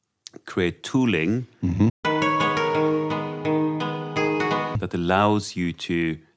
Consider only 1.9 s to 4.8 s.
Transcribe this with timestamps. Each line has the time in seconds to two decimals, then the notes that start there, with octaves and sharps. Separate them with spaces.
2.05 D#3 B4
2.22 C#5
2.40 G#3 B3 C#5
2.57 A#4
2.75 D#3
3.10 G#3 B3
3.45 D#3
3.80 G#3 B3
4.16 D#3 G#4
4.40 F#4
4.51 G#3 B3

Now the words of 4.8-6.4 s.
that allows you to